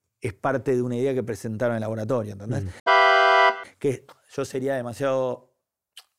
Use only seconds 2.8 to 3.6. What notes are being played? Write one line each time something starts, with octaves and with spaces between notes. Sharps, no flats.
G4 B4 E5 F5 B5 G6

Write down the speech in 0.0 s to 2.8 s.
es parte de una idea que presentaron en el laboratorio, ¿entendés?